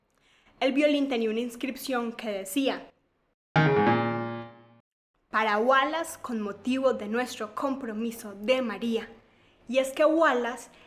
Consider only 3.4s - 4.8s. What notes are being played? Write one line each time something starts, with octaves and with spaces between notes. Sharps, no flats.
D#3
C#3
G#2
A#2